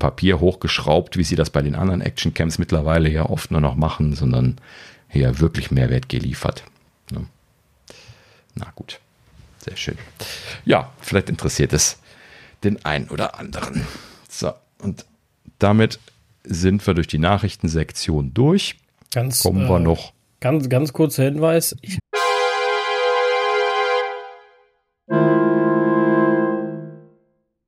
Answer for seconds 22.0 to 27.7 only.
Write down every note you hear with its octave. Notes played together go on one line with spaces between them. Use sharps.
G#4 B4 F5 G5 C6
D#3 G#3 A3 E4 F4 C5